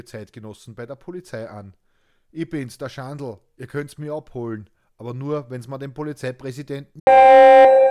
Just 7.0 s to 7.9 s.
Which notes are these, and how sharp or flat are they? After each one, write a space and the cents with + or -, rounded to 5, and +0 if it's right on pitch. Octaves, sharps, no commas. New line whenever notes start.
C5 +30 G5 +5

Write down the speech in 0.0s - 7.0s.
Zeitgenossen bei der Polizei an. Ich bin's, der Schandl, ihr könnt's mir abholen, aber nur, wenn's mal den Polizeipräsidenten